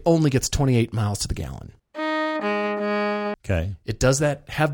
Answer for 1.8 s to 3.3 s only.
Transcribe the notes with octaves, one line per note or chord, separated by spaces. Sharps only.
D#4
G#3
G#3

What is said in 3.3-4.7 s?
Okay. It does that, have